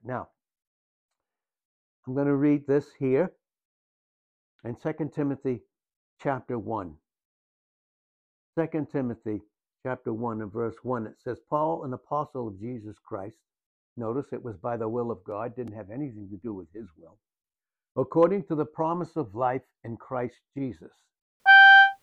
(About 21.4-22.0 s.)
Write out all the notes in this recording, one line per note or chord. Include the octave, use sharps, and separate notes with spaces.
G5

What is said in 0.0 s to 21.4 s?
Now, I'm going to read this here in 2 Timothy chapter 1. 2 Timothy chapter 1 and verse 1, it says, Paul, an apostle of Jesus Christ, notice it was by the will of God, didn't have anything to do with his will, according to the promise of life in Christ Jesus,